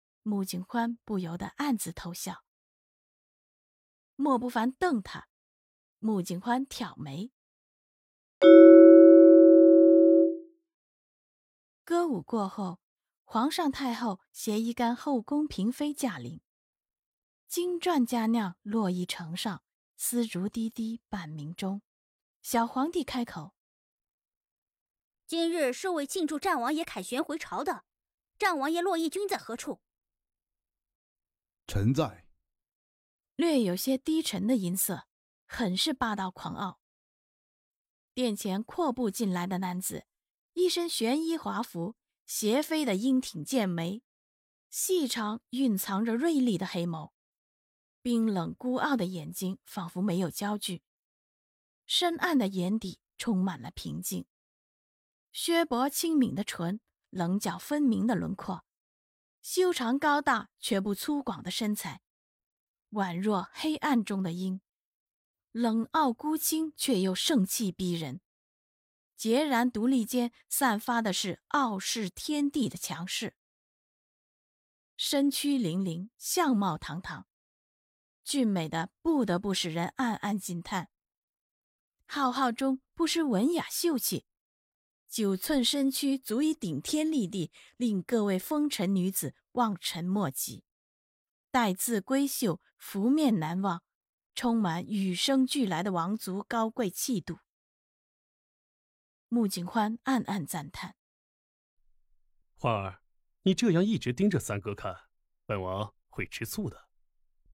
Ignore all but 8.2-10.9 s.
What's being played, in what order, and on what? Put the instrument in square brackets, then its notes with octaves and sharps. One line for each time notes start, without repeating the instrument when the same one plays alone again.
[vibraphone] E4 F#4 C#5